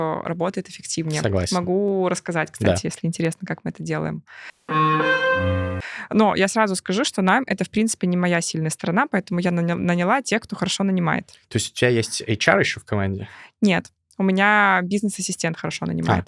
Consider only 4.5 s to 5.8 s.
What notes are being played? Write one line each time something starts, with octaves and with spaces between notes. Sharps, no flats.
D#3
C5
F#2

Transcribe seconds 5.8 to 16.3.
Но я сразу скажу, что найм— это, в принципе, не моя сильная сторона, поэтому я наня- наняла тех, кто хорошо нанимает. То есть у тебя есть HR еще в команде? Нет, у меня бизнес-ассистент хорошо нанимает.